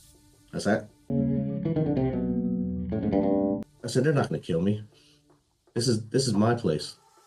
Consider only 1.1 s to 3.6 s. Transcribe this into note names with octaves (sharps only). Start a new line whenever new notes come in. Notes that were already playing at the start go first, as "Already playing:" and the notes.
Already playing: D#2 C#3 A#3
G3
G#3
F3
E3 E4
D#3
C4
D3
C2 C3
B2 F#3
A#3
F#3
E2
F3
A2 C#4
G#2
G2 A3
G2 C4
G#3